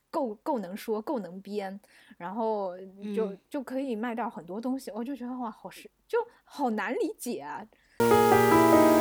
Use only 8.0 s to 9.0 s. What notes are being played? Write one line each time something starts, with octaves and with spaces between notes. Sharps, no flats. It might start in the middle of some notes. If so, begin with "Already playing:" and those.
Already playing: A#2 A#4
G#4
A#2 G4
E4
A#2 D#4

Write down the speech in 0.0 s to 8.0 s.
够够能说，够能编，然后就就可以卖掉很多东西。我就觉得哇，好是就好难理解啊。